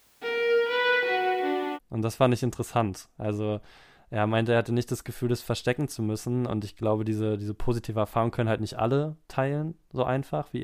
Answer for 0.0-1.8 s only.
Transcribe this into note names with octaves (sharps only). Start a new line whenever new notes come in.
A#4
B4
F#4
D4